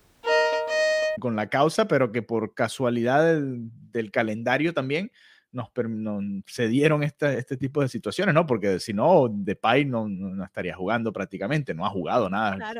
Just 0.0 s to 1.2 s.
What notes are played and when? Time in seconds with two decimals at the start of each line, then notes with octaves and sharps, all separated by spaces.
0.24 A#4 D#5
0.68 D#5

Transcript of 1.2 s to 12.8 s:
con la causa, pero que por casualidad del, del calendario también nos, se dieron este, este tipo de situaciones, ¿no? Porque si no, Depay no, no, estaría jugando prácticamente, no ha jugado nada.